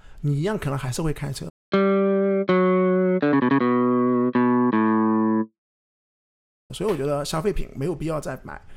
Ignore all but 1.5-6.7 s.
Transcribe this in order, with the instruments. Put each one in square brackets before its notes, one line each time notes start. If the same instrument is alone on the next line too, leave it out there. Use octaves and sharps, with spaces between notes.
[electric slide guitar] G3
F#3
D3
C#3
B2
C#3
B2
B2
A2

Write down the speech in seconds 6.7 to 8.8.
所以我觉得消费品没有必要再买。